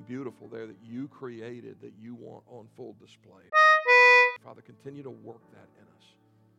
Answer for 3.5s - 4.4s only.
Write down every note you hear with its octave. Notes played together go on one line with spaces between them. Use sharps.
D#5
B4